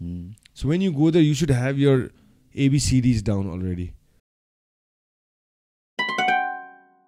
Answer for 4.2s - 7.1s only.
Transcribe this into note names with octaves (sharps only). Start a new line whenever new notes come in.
B5
C6
F#5
G5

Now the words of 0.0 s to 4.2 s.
so when you go there you should have your ABCs down already